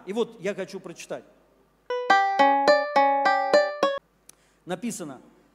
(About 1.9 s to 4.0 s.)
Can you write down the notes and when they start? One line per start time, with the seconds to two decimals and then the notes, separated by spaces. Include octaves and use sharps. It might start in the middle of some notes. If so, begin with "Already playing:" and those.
Already playing: B4
2.10 G4
2.39 C#4
2.68 D5
2.96 C#4
3.25 G4
3.54 D5
3.83 C#5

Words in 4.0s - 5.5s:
Написано,